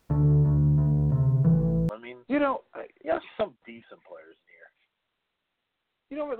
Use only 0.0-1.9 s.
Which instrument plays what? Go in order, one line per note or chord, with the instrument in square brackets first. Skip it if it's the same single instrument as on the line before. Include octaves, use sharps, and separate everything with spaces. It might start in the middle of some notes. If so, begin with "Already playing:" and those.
[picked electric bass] D2 D3
D2
D2
C3
A1 E3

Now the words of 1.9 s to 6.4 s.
I mean, You know, I- you have some decent players here. you know what?